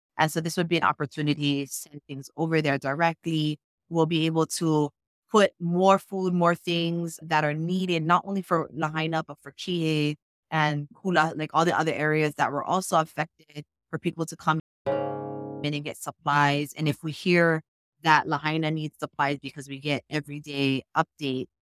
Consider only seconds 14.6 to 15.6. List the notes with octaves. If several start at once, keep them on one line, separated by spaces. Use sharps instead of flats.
G#2 C#3 A#3